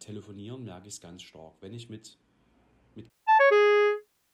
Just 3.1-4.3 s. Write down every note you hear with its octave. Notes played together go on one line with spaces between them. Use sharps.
A5
C#5
G#4